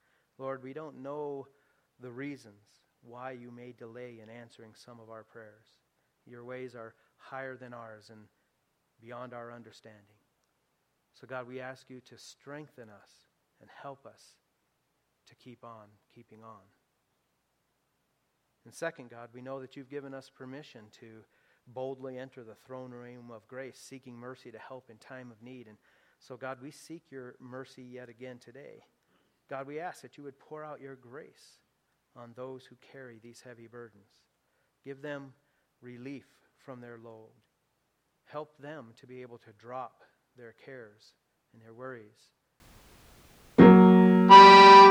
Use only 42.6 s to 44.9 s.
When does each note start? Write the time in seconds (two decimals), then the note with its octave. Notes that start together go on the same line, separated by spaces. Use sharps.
43.58 F#3 A#3
44.31 G4 B5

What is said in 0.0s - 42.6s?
Lord, we don't know the reasons why you may delay in answering some of our prayers. Your ways are higher than ours and beyond our understanding. So, God, we ask you to strengthen us and help us to keep on keeping on. And second, God, we know that you've given us permission to boldly enter the throne room of grace, seeking mercy to help in time of need. And so, God, we seek your mercy yet again today. God, we ask that you would pour out your grace on those who carry these heavy burdens. Give them relief from their load. Help them to be able to drop their cares and their worries